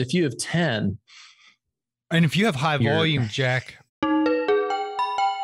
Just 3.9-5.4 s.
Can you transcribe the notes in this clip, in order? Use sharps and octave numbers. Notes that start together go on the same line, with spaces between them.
D#4
B4
G#4
G5
B5
G5